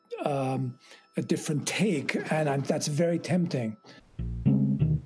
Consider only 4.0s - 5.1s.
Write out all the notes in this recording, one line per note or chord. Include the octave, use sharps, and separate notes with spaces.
A#1
C#3 G3 G#3 C4
D2 B2 D#3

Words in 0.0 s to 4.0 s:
um, a different take, and I'm, that's very tempting.